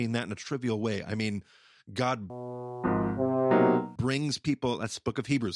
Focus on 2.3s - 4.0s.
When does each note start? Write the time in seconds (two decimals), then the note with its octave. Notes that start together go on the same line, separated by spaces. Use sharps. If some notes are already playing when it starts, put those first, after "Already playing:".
Already playing: B2
2.84 G#1 G#2 F3
3.17 C3
3.50 B2 F#3 A#3 D#4